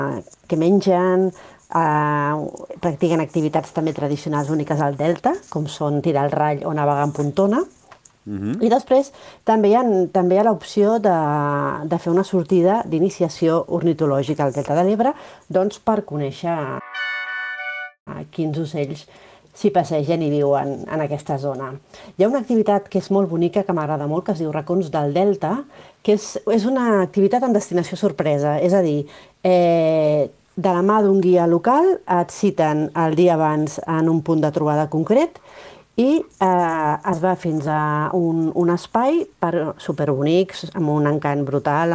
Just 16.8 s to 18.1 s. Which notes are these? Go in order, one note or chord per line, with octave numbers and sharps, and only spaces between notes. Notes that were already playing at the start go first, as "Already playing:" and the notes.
Already playing: B3 D4 F#4
D5 F#5
D5 F#5
D5 F#5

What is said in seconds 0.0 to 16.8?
que mengen, eh, practiquen activitats també tradicionals úniques al delta, com són tirar el rall o navegar en pontona, Mhm. i després també hi ha, també hi ha l'opció de, de fer una sortida d'iniciació ornitològica al Delta de l'Ebre doncs per conèixer